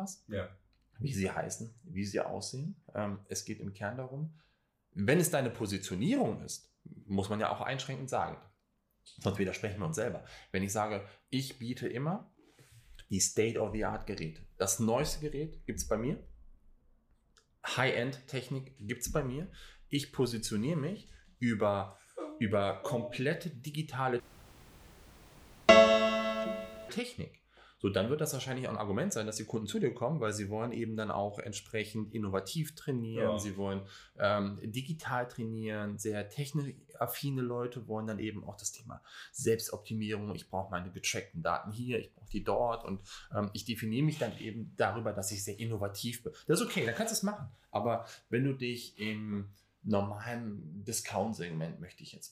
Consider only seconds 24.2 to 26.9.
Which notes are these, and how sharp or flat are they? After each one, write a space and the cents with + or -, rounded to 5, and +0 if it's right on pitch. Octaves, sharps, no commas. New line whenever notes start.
A3 -5 C#5 +0 E5 +20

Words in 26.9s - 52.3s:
Technik. So, dann wird das wahrscheinlich auch ein Argument sein, dass die Kunden zu dir kommen, weil sie wollen eben dann auch entsprechend innovativ trainieren, ja. sie wollen ähm, digital trainieren, sehr technikaffine Leute wollen dann eben auch das Thema Selbstoptimierung, ich brauche meine getrackten Daten hier, ich brauche die dort und ähm, ich definiere mich dann eben darüber, dass ich sehr innovativ bin. Das ist okay, dann kannst du es machen. Aber wenn du dich im normalen Discount-Segment, möchte ich jetzt